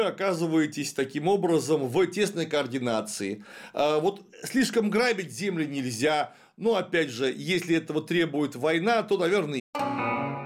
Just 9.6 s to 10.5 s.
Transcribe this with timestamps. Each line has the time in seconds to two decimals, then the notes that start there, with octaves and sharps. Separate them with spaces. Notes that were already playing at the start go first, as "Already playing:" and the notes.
9.75 D4
9.79 B1 C#4
9.98 A#2 G3 B3
10.17 C#3